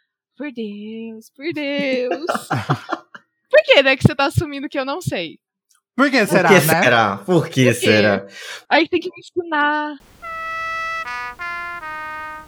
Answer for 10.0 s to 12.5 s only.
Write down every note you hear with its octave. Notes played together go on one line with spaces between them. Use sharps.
E5
B3
F4
D#4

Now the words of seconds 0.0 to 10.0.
Por Deus, por Deus. por que, né, que você tá assumindo que eu não sei? Por que será, Por que né? será? Por que quê? será? Aí tem que me ensinar.